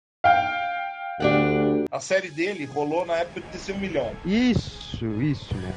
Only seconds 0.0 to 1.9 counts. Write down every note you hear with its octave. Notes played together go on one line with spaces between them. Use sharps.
F5 G5
D2 D4 G4 F#5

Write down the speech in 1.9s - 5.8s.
A série dele rolou na época de descer um milhão. Isso, isso, né?